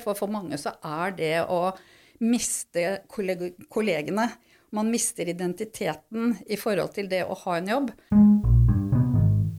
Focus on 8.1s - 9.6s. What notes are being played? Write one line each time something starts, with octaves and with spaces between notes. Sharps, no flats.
G#3
A#1
G2
C3 B3
G#2 D#3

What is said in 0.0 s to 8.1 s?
For for mange så er det å miste kollegene Man mister identiteten i forhold til det å ha en jobb.